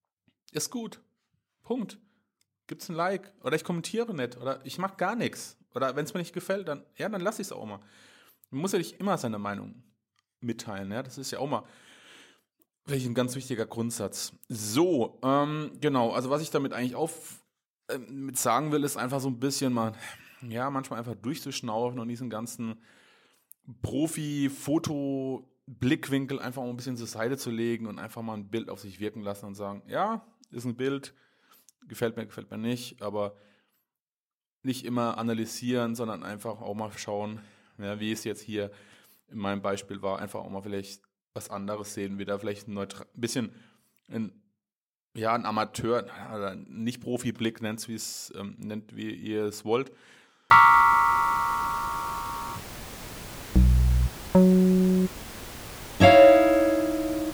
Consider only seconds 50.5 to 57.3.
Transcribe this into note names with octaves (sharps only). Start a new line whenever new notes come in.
A#5 C#6 D6 E6 F6 B6
B1
F#3
D#4 E4 C#5 F5